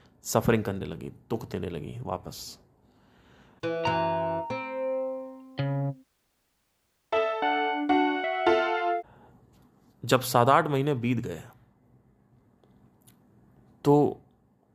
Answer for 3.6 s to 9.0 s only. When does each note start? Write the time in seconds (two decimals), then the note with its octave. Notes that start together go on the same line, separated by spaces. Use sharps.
3.63 E3
3.85 F#2 E3 A#5
4.50 C4
5.59 C#3
7.12 A4 E5
7.42 D4 F#5
7.89 D4 F#4 F#5
8.24 E5
8.46 F4 A4
8.77 F5